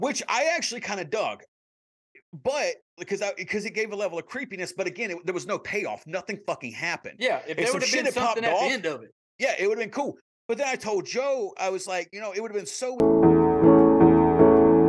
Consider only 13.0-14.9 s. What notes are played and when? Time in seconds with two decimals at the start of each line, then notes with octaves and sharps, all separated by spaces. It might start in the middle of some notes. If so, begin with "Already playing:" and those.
Already playing: E2 E3 A3 C#4
13.23 E2
13.62 E3 A3 C#4
14.00 E2
14.39 E3 A3 C#4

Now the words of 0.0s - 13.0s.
which I actually kind of dug. But because I because it gave a level of creepiness, but again, it, there was no payoff. Nothing fucking happened. Yeah, if, If there would have been something at off- the end of it. Yeah, it would have been cool. But then I told Joe, I was like, you know, it would have been so